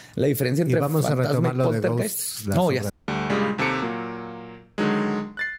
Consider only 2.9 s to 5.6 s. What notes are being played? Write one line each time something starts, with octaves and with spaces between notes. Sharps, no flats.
D2 G3 A3
G2 A#2 C#3 G3 G#3
D#2 C3 G4 A4 C#7 D7
A#2 F#3 A#3
D3 D#3 F#3 G#3
F#6 A6 C7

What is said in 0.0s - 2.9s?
la diferencia Y entre a fantasma retomar y lo de poltergeist. Ghost, la no, ya.